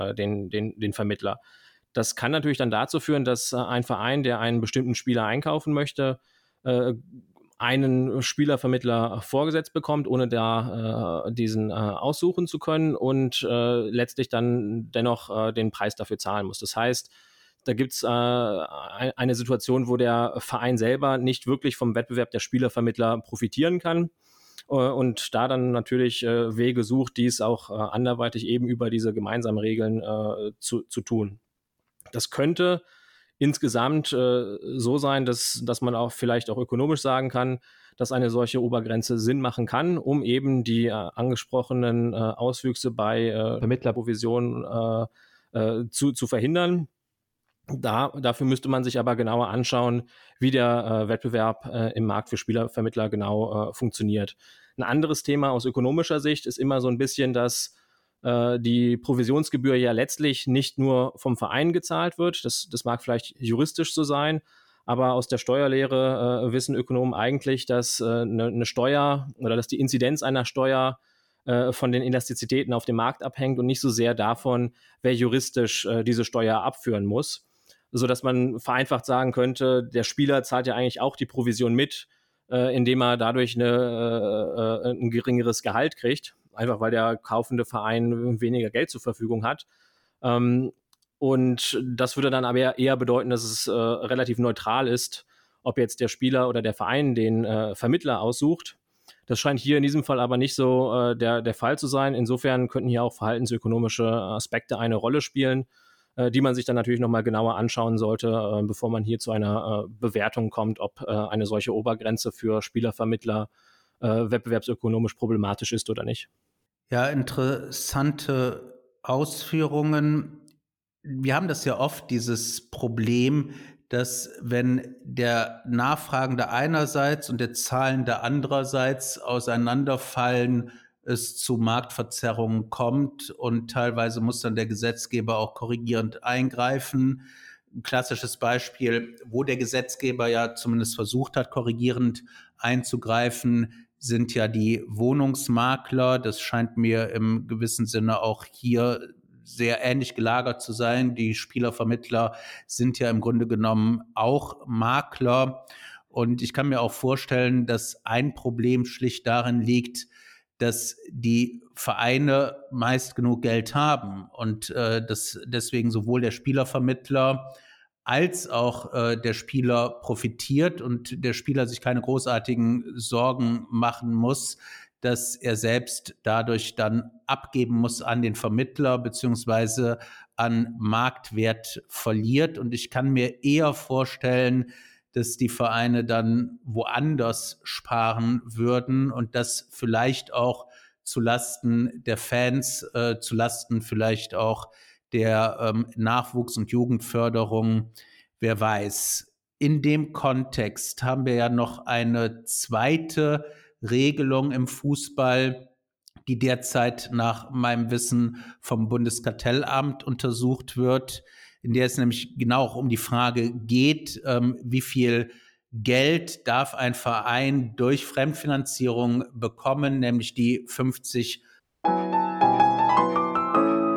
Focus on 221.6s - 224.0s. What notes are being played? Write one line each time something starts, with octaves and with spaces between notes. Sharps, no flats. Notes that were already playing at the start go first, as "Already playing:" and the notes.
F#3 B3 E4 G#5
A5
B2 G3 C4 E4 G#5
G#5
A5
B5
F#3 B3 E4 C6
D6
E6
E3 A3 C#4 E4 D#6